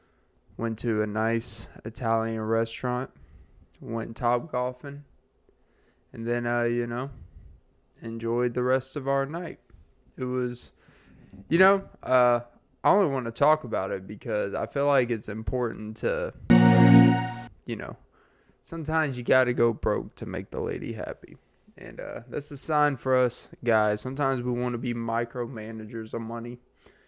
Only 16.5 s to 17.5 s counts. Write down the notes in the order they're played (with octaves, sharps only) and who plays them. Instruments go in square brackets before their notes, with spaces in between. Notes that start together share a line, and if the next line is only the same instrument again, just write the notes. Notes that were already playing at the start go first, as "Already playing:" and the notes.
Already playing: [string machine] A#2 F3 A#3 C#4 F#5 A#5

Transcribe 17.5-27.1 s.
you know, sometimes you got to go broke to make the lady happy. And uh, that's a sign for us guys. Sometimes we want to be micromanagers of money.